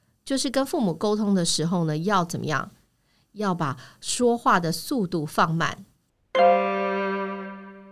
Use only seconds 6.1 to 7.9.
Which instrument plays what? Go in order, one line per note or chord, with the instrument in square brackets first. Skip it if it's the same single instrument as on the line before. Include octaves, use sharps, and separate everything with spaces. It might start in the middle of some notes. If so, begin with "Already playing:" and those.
[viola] G3 [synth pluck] C5 F5